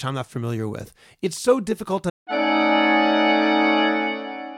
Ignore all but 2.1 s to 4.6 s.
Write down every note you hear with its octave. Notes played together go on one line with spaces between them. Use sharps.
A3 C#4 D#4 D5 F#5 G#5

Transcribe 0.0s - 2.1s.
I'm not familiar with. It's so difficult to